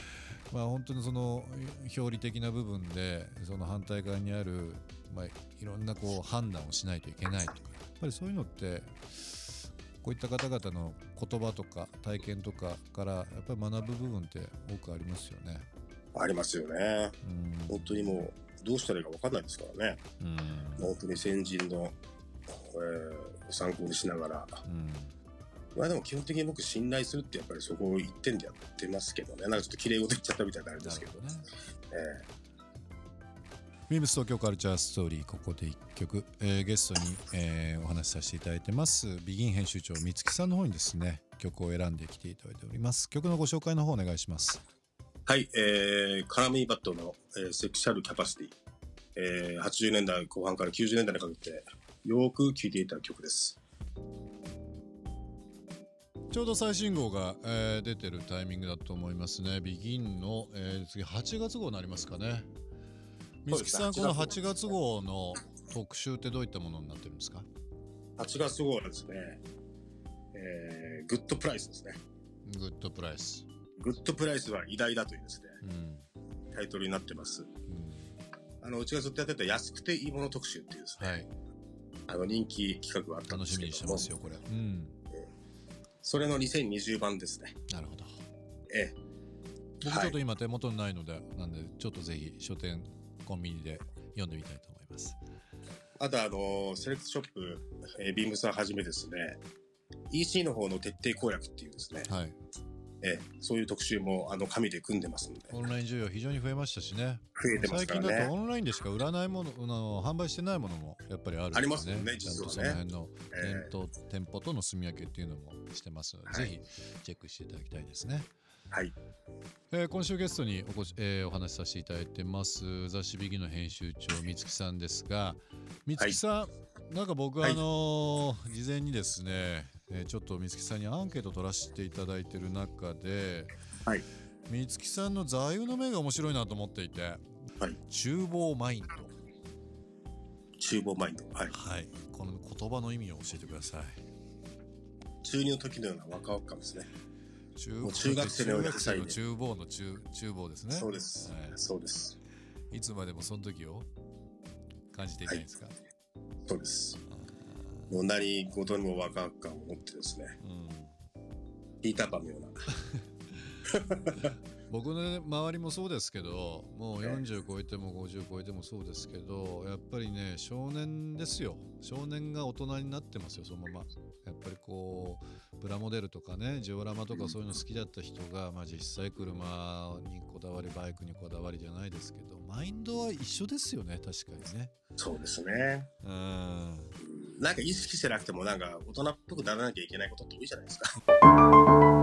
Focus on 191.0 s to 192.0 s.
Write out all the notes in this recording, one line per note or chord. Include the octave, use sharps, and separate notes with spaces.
D5
D2 D3 A3 C6
D6
C6
D2 D3 A3 C6
B5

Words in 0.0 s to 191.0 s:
まあ本当にその表裏的な部分でその反対側にある、まあ、いろんなこう判断をしないといけないとかやっぱりそういうのってこういった方々の言葉とか体験とかからやっぱり学ぶ部分って多くありますよね。ありますよね。うん本当にもうどうしたらいいか分かんないですからね。うん本当に先人の、えー参考にしながら。うんまあでも基本的に僕信頼するってやっぱりそこを一点でやってますけどね。なんかちょっと綺麗事言っちゃったみたいになるんですけど。どねえビームス東京カルチャーストーリーここで一曲、えーゲストに、えーお話しさせていただいてますビギン編集長三月さんの方にですね曲を選んできていただいております曲のご紹介の方お願いしますーはい、えー、カラミーバットの、えーセクシャルキャパシティ。えー、80年代後半から90年代にかけて よーく聴いていた曲です。ちょうど最新号が、えー出てるタイミングだと思いますね。ビギンの、えー次8月号になりますかね。三月さんこの8月号。の特集ってどういったものになってるんですか？8月号はですね、えー、グッドプライスですね。グッドプライス。グッドプライスは偉大だというですね、うん、タイトルになってます。うん、あの、うちがずっとやってた安くていいもの特集っていうですね、はい。あの人気企画があったんですけど楽しみにしてますよこれ。うん それの2020版ですね。なるほど。ええ。僕ちょっと今手元にないので、なんでちょっとぜひ書店コンビニで読んでみたいと思います。あとあの、セレクトショップ、えービームスははじめですね、EC の方の徹底攻略っていうですね、はい ええ、そういう特集もあの紙で組んでますので、オンライン需要非常に増えましたしね。増えてます最からね。近だとオンラインでしか売らないものあの販売してないものもやっぱりあるんでありますもんねちゃんとそ実はね。の辺のええ。店頭、店舗との住み分けっていうのもしてますので、はい。ぜひチェックしていただきたいですね、はい。えー今週ゲストにおこし、えーお話しさせていただいてます雑誌ビギの編集長三月さんですが三月さん、なんか僕ははいあのー事前にですね、えーちょっと三月さんにアンケート取らせていただいてる中ではい。三月さんの座右の銘が面白いなと思っていてはい。厨房マインド厨房マインド。はい。はいこの言葉の意味を教えてください中二の時のような若々感ですね。中中学生の厨房の厨厨房ですねそうです。はそうです。い、いつまでもその時を感じていたいですか、そうです。もう何事にも若々感を持ってですね、うんピーターパンのような。僕の、ね、周りもそうですけどもうええ40超えても50超えてもそうですけどやっぱりね少年ですよ。少年が大人になってますよそのまま。やっぱりこうプラモデルとかねジオラマとかそういうの好きだった人が、まあ、実際車にこだわりバイクにこだわりじゃないですけどマインドは一緒ですよね確かにね。そうですね。うんなんか意識してなくてもなんか大人っぽくならなきゃいけないことって多いじゃないですか。